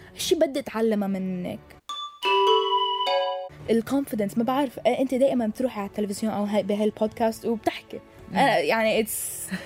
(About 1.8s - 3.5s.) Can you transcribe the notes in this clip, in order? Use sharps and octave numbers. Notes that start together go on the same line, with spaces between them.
D6
G4 B5 F#7
A4 C#6
C#5 F#5 G#5